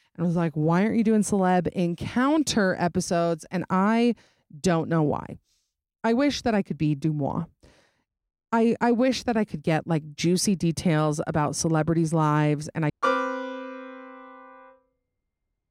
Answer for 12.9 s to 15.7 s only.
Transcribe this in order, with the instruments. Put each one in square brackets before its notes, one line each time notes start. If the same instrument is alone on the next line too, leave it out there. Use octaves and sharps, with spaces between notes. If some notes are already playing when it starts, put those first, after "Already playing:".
[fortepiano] C4 B4 D6 F6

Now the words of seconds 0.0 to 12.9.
and I was like, why aren't you doing celeb encounter episodes? And I don't know why. I wish that I could be DeuxMoi. I, I wish that I could get like juicy details about celebrities' lives and I